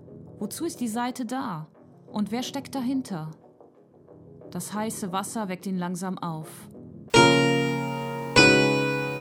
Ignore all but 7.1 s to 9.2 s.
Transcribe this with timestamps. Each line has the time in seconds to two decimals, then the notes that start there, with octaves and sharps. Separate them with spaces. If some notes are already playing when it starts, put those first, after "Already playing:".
7.14 C#3 F3 A#3 F4 A#4
8.36 C#3 G#3 D#4 F#4 B4